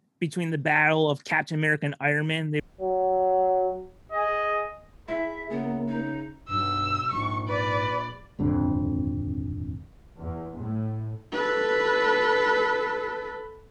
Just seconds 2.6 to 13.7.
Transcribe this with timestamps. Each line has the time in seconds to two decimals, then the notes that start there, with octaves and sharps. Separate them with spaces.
2.81 F#3
4.12 G#4 D#5
5.08 E4 G#4 E5
5.50 C#3 A#3 B3
5.87 D#4
6.49 B1 G2 E6
7.12 A#1 G#2 C#6
7.48 B4 D5
8.39 D#1 G#1 F2 D3
10.19 E2
10.57 A2
11.32 A4 B4